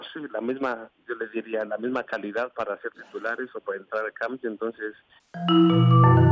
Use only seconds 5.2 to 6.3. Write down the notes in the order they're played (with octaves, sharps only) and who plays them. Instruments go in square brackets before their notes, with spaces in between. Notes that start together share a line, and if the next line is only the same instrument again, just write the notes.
[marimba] F3
E4
B2
D6
F#2
D#3